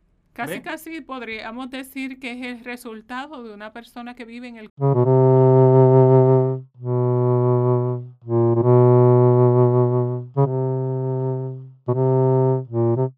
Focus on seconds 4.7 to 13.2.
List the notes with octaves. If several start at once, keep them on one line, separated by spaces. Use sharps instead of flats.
C#3
B2
C3
B2
A#2
A#2
B2
C#3
C3
B2
C3
A#2
C3